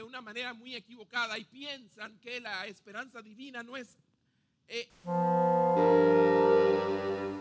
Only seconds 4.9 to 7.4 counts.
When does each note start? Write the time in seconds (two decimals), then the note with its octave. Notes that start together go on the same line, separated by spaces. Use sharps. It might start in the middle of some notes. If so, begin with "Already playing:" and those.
5.06 F3 B3
5.76 G2 A#4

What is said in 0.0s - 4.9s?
una manera muy equivocada y piensan que la esperanza divina no es, eh,